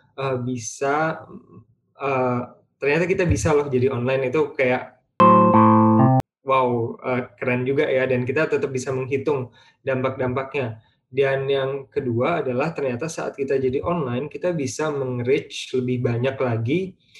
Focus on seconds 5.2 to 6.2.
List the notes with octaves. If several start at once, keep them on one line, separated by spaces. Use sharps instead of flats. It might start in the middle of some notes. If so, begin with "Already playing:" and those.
Already playing: A2 F#3 C5
A2
C3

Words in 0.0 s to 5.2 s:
uh, bisa uh, ternyata kita bisa loh jadi online itu kayak